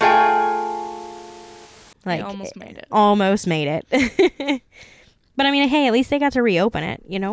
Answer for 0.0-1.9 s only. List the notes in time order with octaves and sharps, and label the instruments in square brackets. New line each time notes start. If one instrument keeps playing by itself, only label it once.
[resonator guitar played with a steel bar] A3 F4 G#4 E5 G5 G#5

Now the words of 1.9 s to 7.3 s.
Like they almost made it. almost made it. but I mean, hey, at least they got to reopen it, you know?